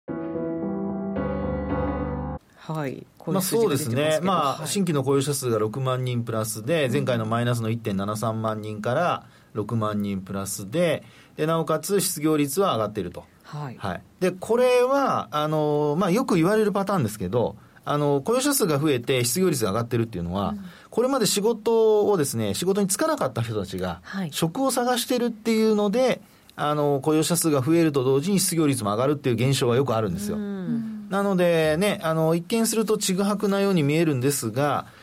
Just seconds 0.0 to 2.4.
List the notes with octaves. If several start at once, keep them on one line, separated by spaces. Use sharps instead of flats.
E3 B3 C#4
E3
G3
G3
D2 B3 C#4
D2
D2 B3 C#4
B3 C#4